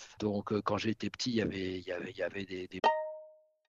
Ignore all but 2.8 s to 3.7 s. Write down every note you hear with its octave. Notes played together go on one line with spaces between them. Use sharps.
D#5 A#5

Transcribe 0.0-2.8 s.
donc, euh, quand j'étais petit, il y avait, il y avait, il y avait des,